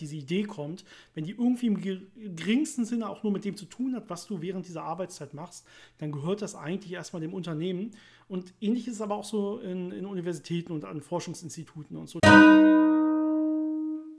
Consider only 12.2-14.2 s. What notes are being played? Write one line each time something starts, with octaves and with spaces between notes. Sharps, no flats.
D#4 B4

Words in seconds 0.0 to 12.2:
diese Idee kommt, wenn die irgendwie im geringsten Sinne auch nur mit dem zu tun hat, was du während dieser Arbeitszeit machst, dann gehört das eigentlich erstmal dem Unternehmen. Und ähnlich ist es aber auch so in, in Universitäten und an Forschungsinstituten und so.